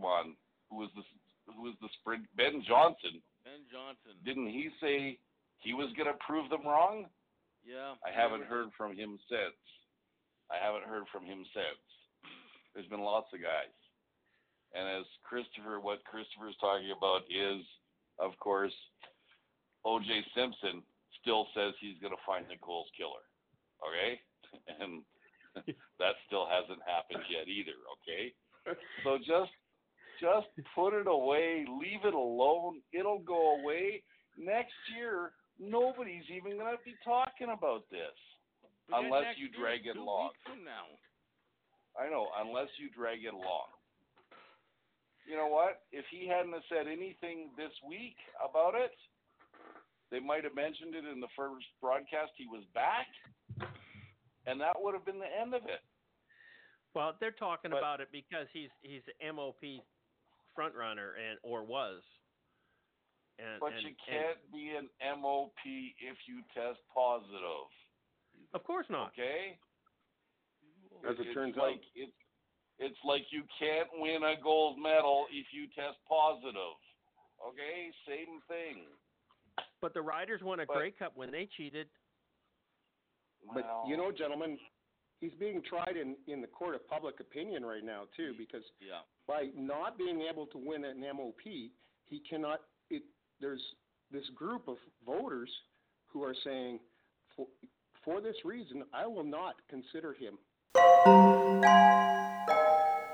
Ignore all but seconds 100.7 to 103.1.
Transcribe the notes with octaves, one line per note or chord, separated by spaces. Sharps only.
C5 F5 C6 C#6
G3 G4 C5 A#5
F5 G#5 C6 G#6
A#4 D#5 G5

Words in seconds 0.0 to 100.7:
on, who was the who was the sprint? Ben Johnson. Ben Johnson. Didn't he say he was going to prove them wrong? yeah. I haven't heard from him since. I haven't heard from him since. There's been lots of guys. And as Christopher, what Christopher's talking about is, of course, O.J. Simpson still says he's going to find Nicole's killer. Okay? And that still hasn't happened yet either. Okay? So just just put it away, leave it alone. It'll go away. Next year, nobody's even going to be talking about this. But then unless you drag it two along. weeks from now. I know, unless you drag it along. You know what? If he hadn't have said anything this week about it, they might have mentioned it in the first broadcast he was back, and that would have been the end of it. Well, they're talking But- about it because he's he's the MOP front runner and or was. And, But and, you can't be an MOP if you test positive. And- of course not. Okay? As it it's turns like out. it's it's like you can't win a gold medal if you test positive. Okay? Same thing. But the Riders won a But- Grey Cup when they cheated. But Well, you know, gentlemen, he's being tried in in the court of public opinion right now too, because Yeah. by not being able to win an MOP, he cannot. It there's this group of voters who are saying, for for this reason, I will not consider him